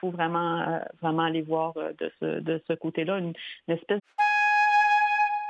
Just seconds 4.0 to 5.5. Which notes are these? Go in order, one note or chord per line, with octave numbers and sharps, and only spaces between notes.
G#5